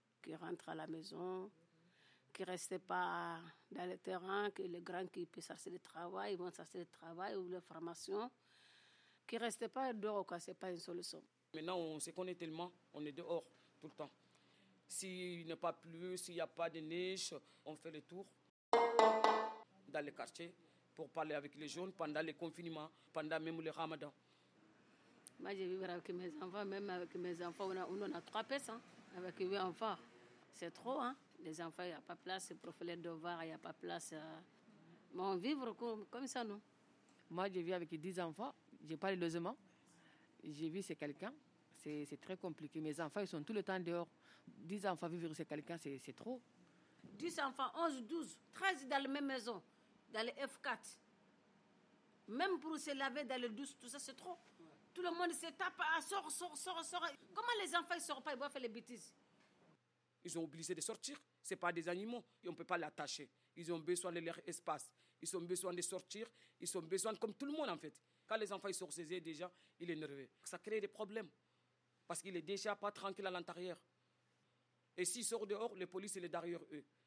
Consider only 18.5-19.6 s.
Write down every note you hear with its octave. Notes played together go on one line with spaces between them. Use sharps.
A#3
A3
A3